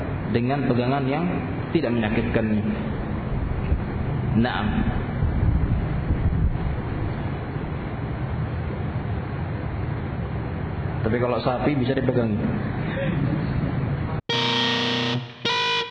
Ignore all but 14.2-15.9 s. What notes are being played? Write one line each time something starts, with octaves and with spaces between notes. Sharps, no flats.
B2 A#4
A#4 B5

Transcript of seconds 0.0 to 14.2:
dengan pegangan yang tidak menyakitkannya. Naam. Tapi kalau sapi bisa dipegang.